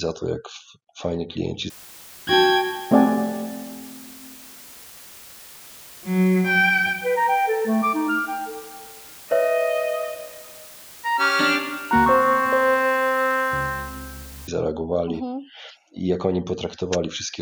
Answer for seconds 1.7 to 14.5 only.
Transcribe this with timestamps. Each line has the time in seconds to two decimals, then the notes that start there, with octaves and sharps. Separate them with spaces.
2.29 F#4 G5 A5 G#6
2.91 A3 C4 G4 D5 F#5 G#5
6.05 F#3
6.48 G5
7.04 B4
7.17 A#5
7.28 G5
7.48 A4
7.66 A3
7.83 D6
7.94 D#4
8.09 F6
8.28 G5
8.46 A4
9.31 B4 C#5 D#5 E5
11.05 A#5
11.19 C#4 G4 F6
11.41 D4
11.91 D2 A#3 F#4 A#5
12.06 C4 C5 C#6
12.53 C5
13.53 C#2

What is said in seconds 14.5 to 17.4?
zareagowali mhm. i jak oni potraktowali wszystkie